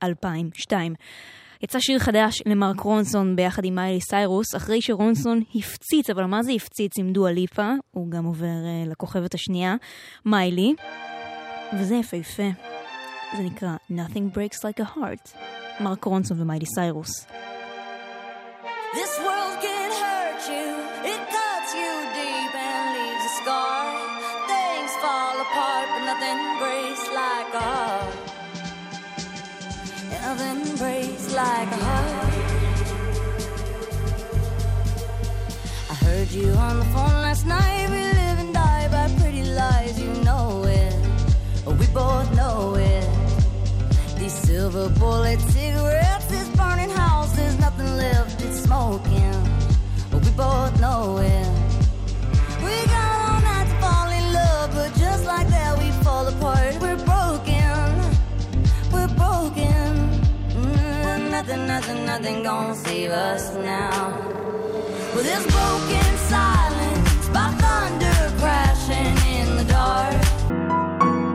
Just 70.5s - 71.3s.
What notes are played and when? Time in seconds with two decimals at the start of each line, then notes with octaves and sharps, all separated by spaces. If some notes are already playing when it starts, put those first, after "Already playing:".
Already playing: F#2 E3 B3
70.70 B5
71.01 F#2 E3 B3 C#6